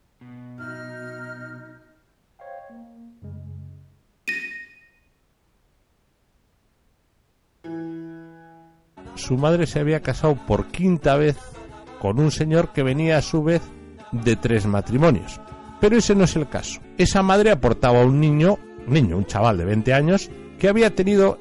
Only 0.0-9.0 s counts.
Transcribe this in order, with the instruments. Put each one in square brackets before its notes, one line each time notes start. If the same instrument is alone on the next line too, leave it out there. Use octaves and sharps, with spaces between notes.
[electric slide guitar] B2
[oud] F#3 E4 F#4 [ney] D#4 [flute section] F6
[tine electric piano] C5 C#5 D#5 F5 G5
A#3
F#2 C#3 G#3
[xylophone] A#6 D#7
[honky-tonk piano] E3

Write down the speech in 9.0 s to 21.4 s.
su madre se había casado por quinta vez con un señor que venía a su vez de tres matrimonios. Pero ese no es el caso. Esa madre aportaba un niño, un niño, un chaval de 20 años, que había tenido,